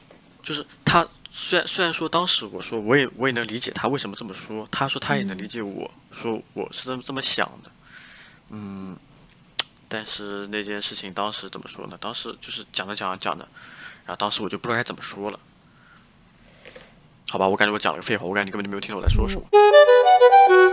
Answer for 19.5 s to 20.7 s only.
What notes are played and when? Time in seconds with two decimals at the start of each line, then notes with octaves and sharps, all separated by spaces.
19.53 G#4
19.72 D5
19.87 B4
20.05 F#5
20.20 B4
20.31 G5
20.48 F#4